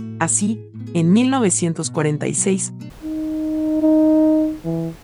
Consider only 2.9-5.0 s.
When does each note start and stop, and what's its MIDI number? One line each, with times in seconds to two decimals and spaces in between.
3.03 3.81 63
3.82 4.55 63
4.65 4.88 52